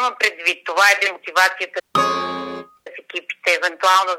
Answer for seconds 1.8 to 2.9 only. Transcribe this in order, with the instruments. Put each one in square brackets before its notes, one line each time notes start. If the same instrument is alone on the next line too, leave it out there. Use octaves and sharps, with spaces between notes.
[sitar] F2 G#3 C#5 [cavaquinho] D#6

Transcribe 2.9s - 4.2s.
в екипите, евентуална